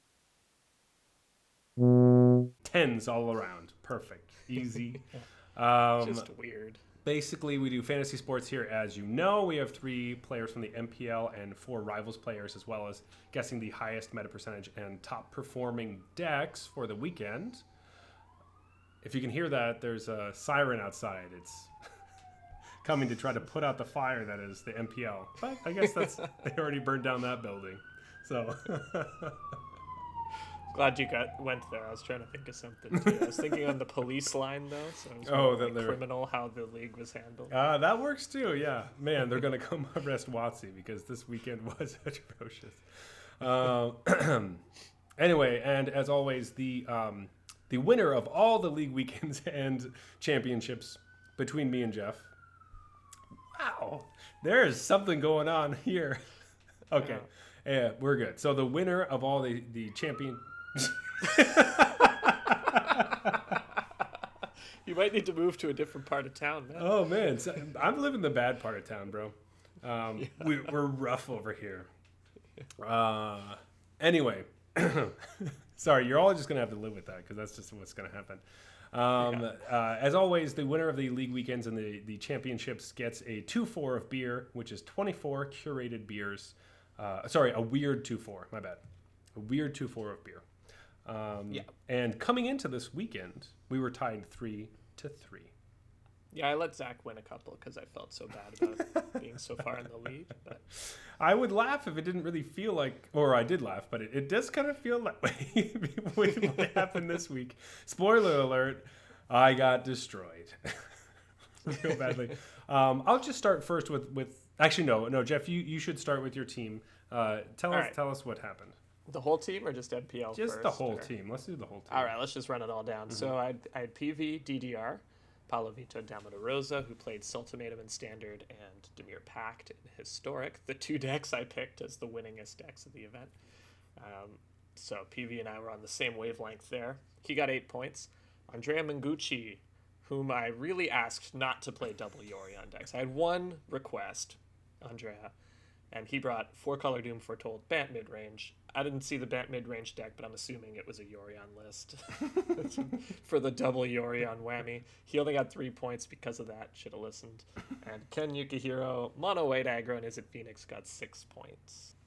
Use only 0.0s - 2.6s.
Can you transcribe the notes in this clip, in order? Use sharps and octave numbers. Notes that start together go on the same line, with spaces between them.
B2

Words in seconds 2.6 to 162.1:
Tens all around, perfect, easy. Um, Just weird. Basically, we do fantasy sports here, as you know. We have three players from the MPL and four rivals players, as well as guessing the highest meta percentage and top performing decks for the weekend. If you can hear that, there's a siren outside. It's coming to try to put out the fire that is the MPL. But I guess that's they already burned down that building. So Glad you got went there. I was trying to think of something too. I was thinking on the police line though, so Oh, that like criminal how the league was handled. uh, that works too. Yeah, man, they're gonna come arrest Watsy because this weekend was atrocious. Um, anyway, and as always, the um, the winner of all the league weekends and championships between me and Jeff. Wow, there is something going on here. Okay, yeah, we're good. So the winner of all the the champion. You might need to move to a different part of town, man. Oh man, so I'm living the bad part of town, bro. Um, we, we're rough over here. Uh, anyway, sorry, you're all just gonna have to live with that because that's just what's gonna happen. Um, uh, as always, the winner of the league weekends and the, the championships gets a 2 4 of beer, which is 24 curated beers. Uh, sorry, a weird 2 4, my bad. A weird 2 4 of beer. Um, Yeah. And coming into this weekend, we were tied 3 to 3. Yeah, I let Zach win a couple because I felt so bad about being so far in the lead. But I would laugh if it didn't really feel like, or I did laugh, but it, it does kind of feel that way with what happened this week. Spoiler alert, I got destroyed real badly. Um, I'll just start first with, with actually, no, no, Jeff, you, you should start with your team. Uh, tell All us, right. tell us what happened. The whole team or just MPL? Just the whole or- team. Let's do the whole team. All right, let's just run it all down. So I had, I had PV, DDR, Paulo Vitor Rosa, who played Sultimatum in Standard, and Dimir Pact in Historic, the two decks I picked as the winningest decks of the event. Um, so PV and I were on the same wavelength there. He got eight points. Andrea Mengucci, whom I really asked not to play double Yorion decks. I had one request, Andrea, and he brought Four Color Doom Foretold Bant mid range. I didn't see the Bant mid range deck, but I'm assuming it was a Yorion list for the double Yorion whammy. He only got three points because of that. Should have listened. And Ken Yukihiro, mono white aggro, and is it Phoenix got six points.